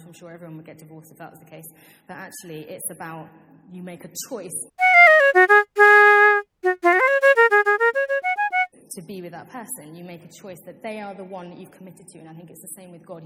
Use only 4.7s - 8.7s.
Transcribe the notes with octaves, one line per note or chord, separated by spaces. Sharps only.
F#5
F5
D#5
C#5
F#4
G#4
G#4
F#4
F4
F#4
C5
C#5
C#5
A#4
G#4
G#4
A#4
C#5
C#5
F#5
G#5
F#5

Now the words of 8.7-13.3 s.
to be with that person. You make a choice that they are the one that you've committed to. And I think it's the same with God.